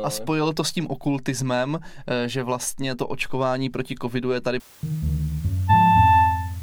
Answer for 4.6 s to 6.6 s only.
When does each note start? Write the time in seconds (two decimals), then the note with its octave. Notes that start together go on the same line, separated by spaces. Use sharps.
4.83 D#3
5.02 D2 D#3
5.44 F#2
5.69 G#2 F3 A5
5.95 F2 G#2 C4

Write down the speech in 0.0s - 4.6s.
A spojil to s tím okultismem, eh, že vlastně to očkování proti covidu je tady